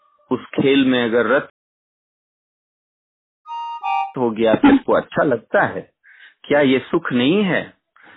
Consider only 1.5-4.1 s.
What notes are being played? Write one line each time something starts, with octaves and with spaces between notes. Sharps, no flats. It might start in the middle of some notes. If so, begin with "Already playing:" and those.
A#5 D#6
G5 G#5 A#5 D6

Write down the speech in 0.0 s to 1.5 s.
उस खेल में अगर रत